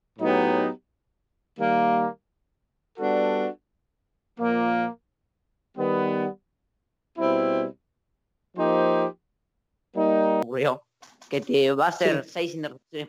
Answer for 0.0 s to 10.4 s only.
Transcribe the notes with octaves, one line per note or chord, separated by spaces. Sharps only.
A2 F#3 B3 D#4 G4
D#3 G3 A#3
G3 B3 D4 F#4 A4
A#2 F3 A#3
D#3 G3 B3
B2 G3 C4 E4
F3 A#3 D#4 G4 C5
G3 A#3 D#4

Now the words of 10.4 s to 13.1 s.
ocurrió, que te va a hacer seis interrupciones